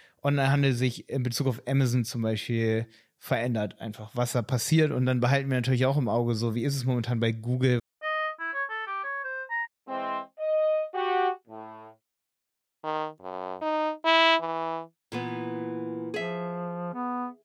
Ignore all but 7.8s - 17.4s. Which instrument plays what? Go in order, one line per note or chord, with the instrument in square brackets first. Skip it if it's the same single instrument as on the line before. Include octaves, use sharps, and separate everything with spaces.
[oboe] D#5
E4
C#5
A4
G4
C#5
C5
A#5
[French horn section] E3 G#3 C4
D#5
F#4 G4
A2
[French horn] D#3
F#2
D#4
E4
E3
[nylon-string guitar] A#2 E3 B3
[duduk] F3 [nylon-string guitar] G#4 E5
[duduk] B3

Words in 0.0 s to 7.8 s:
Onlinehandel sich in Bezug auf Amazon zum Beispiel verändert, einfach was da passiert. Und dann behalten wir natürlich auch im Auge so, wie ist es momentan bei Google,